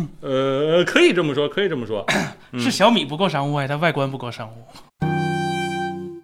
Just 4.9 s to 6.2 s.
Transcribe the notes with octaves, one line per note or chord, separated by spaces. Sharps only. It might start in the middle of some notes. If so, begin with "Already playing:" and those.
F#2 D#3 F4 G5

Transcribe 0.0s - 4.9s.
呃，可以这么说，可以这么说，嗯是小米不够商务，还是它外观不够商务？